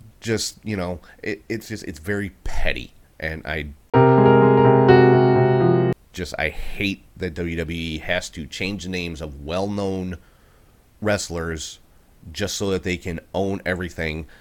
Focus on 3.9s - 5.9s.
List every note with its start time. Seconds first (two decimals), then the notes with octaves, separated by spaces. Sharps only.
3.94 C3 A#4
4.18 G#3
4.26 A#4
4.42 G#3
4.57 A#4
4.65 C3
4.88 C3 F#4
5.13 C3
5.36 C3
5.60 F3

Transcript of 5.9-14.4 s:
just I hate that WWE has to change the names of well-known wrestlers just so that they can own everything.